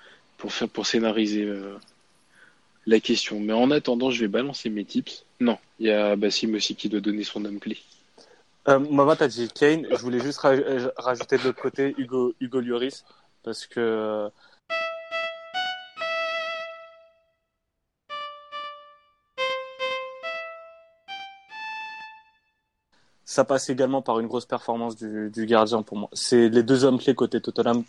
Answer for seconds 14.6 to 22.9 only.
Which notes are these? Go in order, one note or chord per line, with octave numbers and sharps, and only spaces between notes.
E5
E5
F#5
E5
D5
D5
C5
C5
E5
G5
A5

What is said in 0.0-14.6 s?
pour, faire, pour scénariser euh, la question. Mais en attendant, je vais balancer mes tips. Non, il y a Bassim aussi qui doit donner son homme clé. Euh, Maman, t'as dit Kane. Je voulais juste euh, rajouter de l'autre côté Hugo, Hugo Lloris parce que euh,